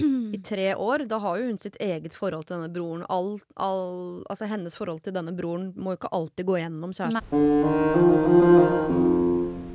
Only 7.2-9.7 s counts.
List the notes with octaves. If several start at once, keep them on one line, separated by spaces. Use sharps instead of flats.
D3
D#3
F3
D#3
F3
F3
D#3
F2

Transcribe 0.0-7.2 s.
i tre år. Da har jo hun sitt eget forhold til denne broren. All, all, altså hennes forhold til denne broren må jo ikke alltid gå gjennom kjæresten